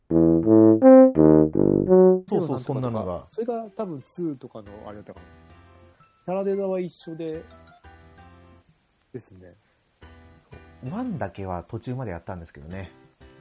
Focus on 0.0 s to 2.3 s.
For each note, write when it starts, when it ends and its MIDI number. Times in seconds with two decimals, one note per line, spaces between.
0.10 0.38 40
0.44 0.72 45
0.83 1.05 60
1.16 1.43 39
1.54 1.82 31
1.88 2.13 54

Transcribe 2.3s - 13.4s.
そうそうそんなのがそれが多分2とかのあれだったかな。キャラデザは一緒で、ですね。1だけは途中までやったんですけどね。